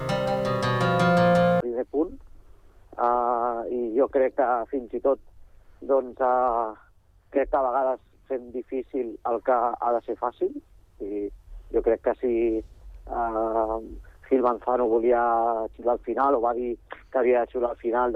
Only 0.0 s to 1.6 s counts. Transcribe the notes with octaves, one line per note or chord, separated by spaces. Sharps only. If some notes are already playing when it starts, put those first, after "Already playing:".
Already playing: C3 D#3
G3
G3
B2
B2
F3
F3
A#2
A#2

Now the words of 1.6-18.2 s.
primer punt, uh, i jo crec que fins i tot doncs, uh, crec que a vegades fem difícil el que ha de ser fàcil, i jo crec que si uh, Gil Manzano volia xiular al final o va dir que havia de xiular al final